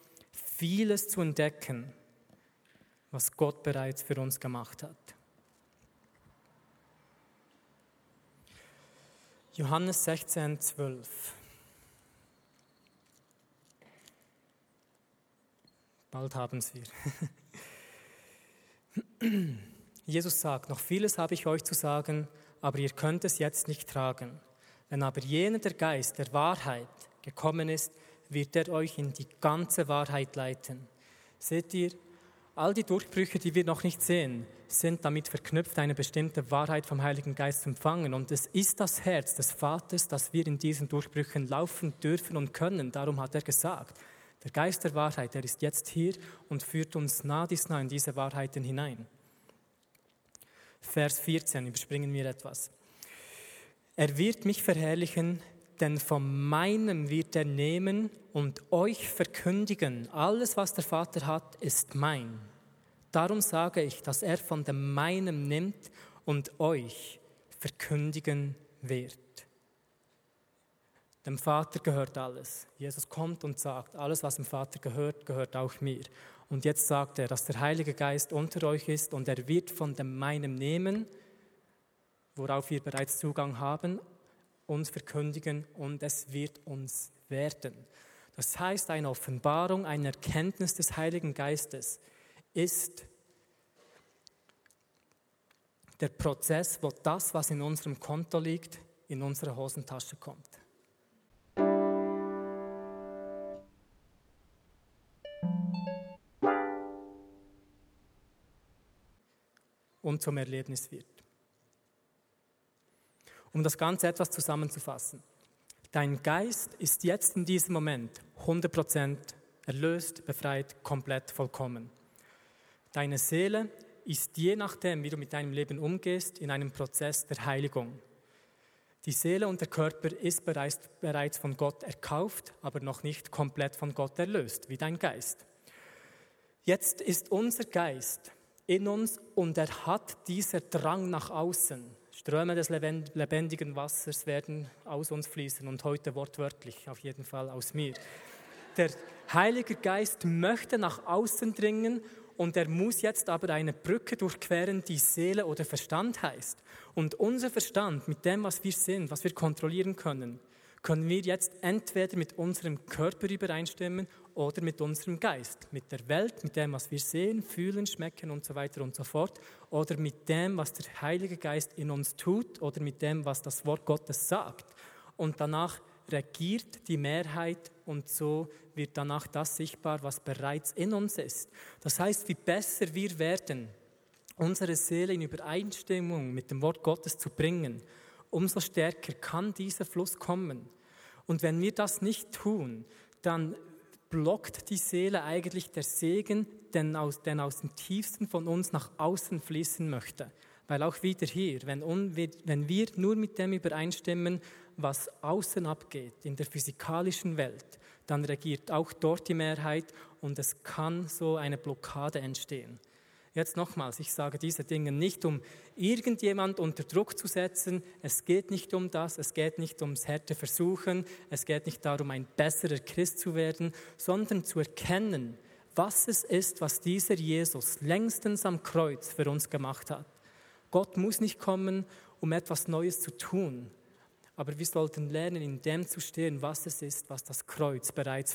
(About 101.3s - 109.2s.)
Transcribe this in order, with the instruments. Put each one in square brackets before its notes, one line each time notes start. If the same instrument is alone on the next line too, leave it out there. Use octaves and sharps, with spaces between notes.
[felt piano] G3 D4 E4
[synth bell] D5
F3 G3
A5
C#5
[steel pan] D4 G4 G#4 B4 D5 F5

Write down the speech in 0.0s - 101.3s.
vieles zu entdecken, was Gott bereits für uns gemacht hat. Johannes 16, 12. Bald haben wir. Jesus sagt, noch vieles habe ich euch zu sagen, aber ihr könnt es jetzt nicht tragen. Wenn aber jener der Geist der Wahrheit gekommen ist, wird er euch in die ganze Wahrheit leiten. Seht ihr, all die Durchbrüche, die wir noch nicht sehen, sind damit verknüpft, eine bestimmte Wahrheit vom Heiligen Geist zu empfangen. Und es ist das Herz des Vaters, dass wir in diesen Durchbrüchen laufen dürfen und können. Darum hat er gesagt, der Geist der Wahrheit, der ist jetzt hier und führt uns nah dies nah in diese Wahrheiten hinein. Vers 14, überspringen wir etwas. Er wird mich verherrlichen, denn von meinem wird er nehmen und euch verkündigen. Alles, was der Vater hat, ist mein. Darum sage ich, dass er von dem meinem nimmt und euch verkündigen wird. Dem Vater gehört alles. Jesus kommt und sagt, alles, was dem Vater gehört, gehört auch mir. Und jetzt sagt er, dass der Heilige Geist unter euch ist und er wird von dem meinem nehmen, worauf wir bereits Zugang haben, uns verkündigen und es wird uns werden. Das heißt, eine Offenbarung, eine Erkenntnis des Heiligen Geistes ist der Prozess, wo das, was in unserem Konto liegt, in unsere Hosentasche kommt